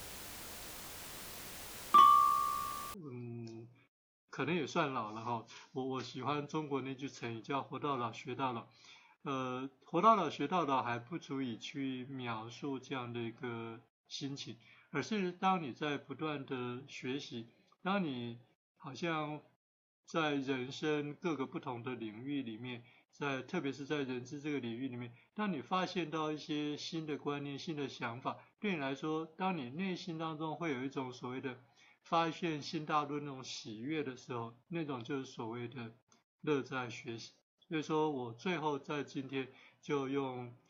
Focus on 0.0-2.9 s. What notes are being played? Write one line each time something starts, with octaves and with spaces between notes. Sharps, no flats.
C#6 D6